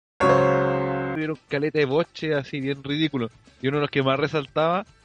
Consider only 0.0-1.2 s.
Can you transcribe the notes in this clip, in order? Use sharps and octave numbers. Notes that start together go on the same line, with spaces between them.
C#2 C#3 F#3 C#5
C5
C#5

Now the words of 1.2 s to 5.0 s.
vieron caleta de boche así bien ridículo. Y uno de los que más resaltaba